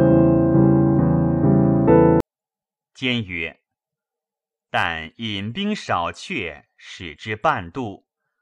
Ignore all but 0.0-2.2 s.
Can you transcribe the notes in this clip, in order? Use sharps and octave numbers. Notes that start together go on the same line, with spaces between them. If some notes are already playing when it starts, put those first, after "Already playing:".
Already playing: E2 C#3 E3 G3 C5
E2
C#3 E3 G3
E2
C#3 E3 G3
E2 A4 B4